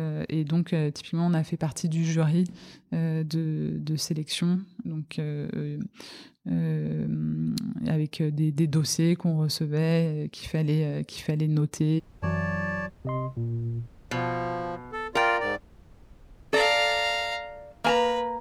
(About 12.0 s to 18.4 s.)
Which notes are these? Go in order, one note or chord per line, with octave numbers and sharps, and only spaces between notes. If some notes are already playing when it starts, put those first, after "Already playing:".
F#2 E3 F#3 C#5 D5 A5
C3 D#5 C6
A#2
B2 F3
A4
F4 A#4 D5 G5
G#2 D5
A4 D5 F5 A#5
A#3 B4 G#5 A#5